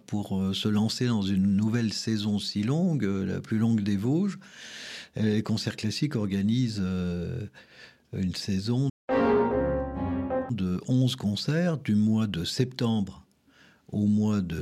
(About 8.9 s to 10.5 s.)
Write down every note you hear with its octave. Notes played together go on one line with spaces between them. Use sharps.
A#2 G#3 C4 C#4 G4 A#4
A#3
G#3
A#3
C#2 C#3 F3 C4
F2 C3 G3 C#4
C4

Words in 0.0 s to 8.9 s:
pour euh, se lancer dans une nouvelle saison si longue, euh, la plus longue des Vosges. Les concerts classiques organisent euh, une saison